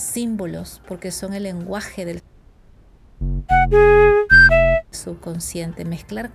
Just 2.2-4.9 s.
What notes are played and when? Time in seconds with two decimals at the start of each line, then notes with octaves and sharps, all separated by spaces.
3.20 F#1
3.50 F1 F#5
3.71 G#4
4.30 F1 G6
4.50 E5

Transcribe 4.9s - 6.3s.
subconsciente, mezclar